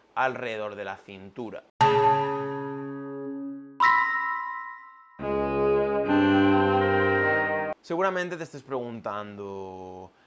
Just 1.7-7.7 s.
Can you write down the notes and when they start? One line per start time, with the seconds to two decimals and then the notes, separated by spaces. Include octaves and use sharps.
1.81 C#3 A5
3.80 B5 C6 E6 A#6 B6
5.20 C#2 G#3
6.07 G2 C4 D4
6.81 A#4
7.22 D#3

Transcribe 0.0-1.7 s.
alrededor de la cintura.